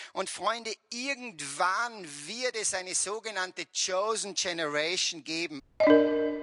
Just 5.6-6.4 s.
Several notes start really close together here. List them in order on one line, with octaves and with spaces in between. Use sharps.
D#5 D5 D4 A#4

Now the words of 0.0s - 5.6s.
Und Freunde, irgendwann wird es eine sogenannte Chosen Generation geben.